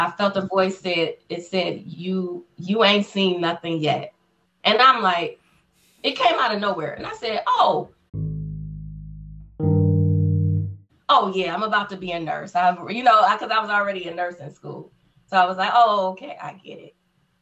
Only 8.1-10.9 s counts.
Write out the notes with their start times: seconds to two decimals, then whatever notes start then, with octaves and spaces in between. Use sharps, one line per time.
8.14 G#1
9.60 G2 D#3